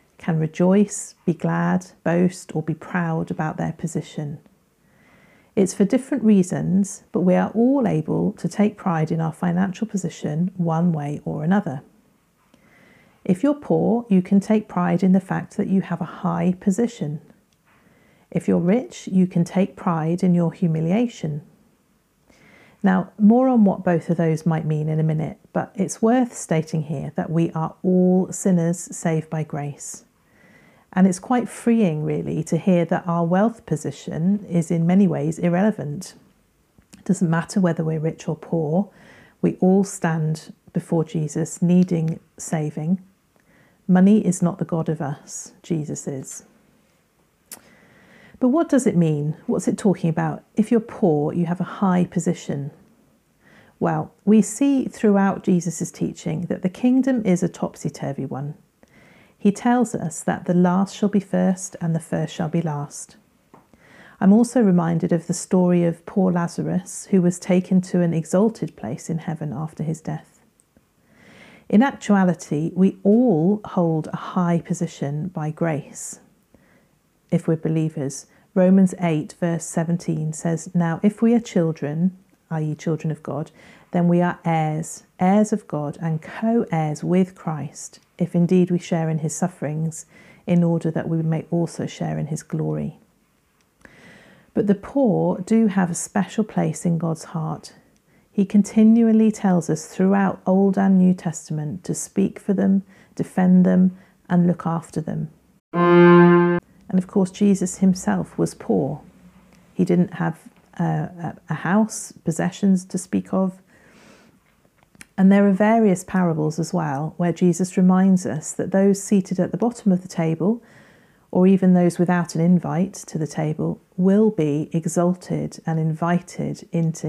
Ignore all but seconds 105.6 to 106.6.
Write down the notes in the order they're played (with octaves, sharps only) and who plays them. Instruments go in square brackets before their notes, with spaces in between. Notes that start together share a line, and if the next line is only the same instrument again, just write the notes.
[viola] F3